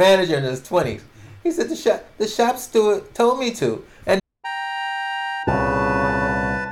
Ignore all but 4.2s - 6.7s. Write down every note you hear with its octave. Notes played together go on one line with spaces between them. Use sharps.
G5 A#5
C2 A#2 C#3 B4 A5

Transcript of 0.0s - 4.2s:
manager in his 20s. He said, the shop, the shop steward told me to. And